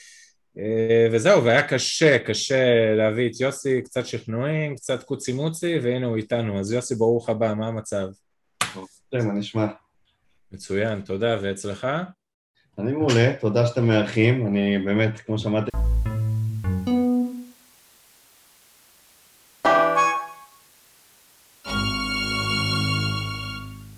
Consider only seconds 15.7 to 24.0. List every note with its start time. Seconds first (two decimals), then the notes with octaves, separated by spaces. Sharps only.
15.74 A1
16.06 A2
16.64 F#2
16.87 B3
19.65 E3 D4 G4
19.95 G#5 C#6
21.68 G#1 C#6 F6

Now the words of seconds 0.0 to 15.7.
אה, וזהו, והיה קשה, קשה להביא את יוסי, קצת שכנועים, קצת קוצי מוצי, והנה הוא איתנו. אז יוסי, ברוך הבא, מה המצב? מה נשמע? מצוין, תודה, ואצלך? אני מעולה, תודה שאתם מארחים, אני באמת, כמו שאמרתי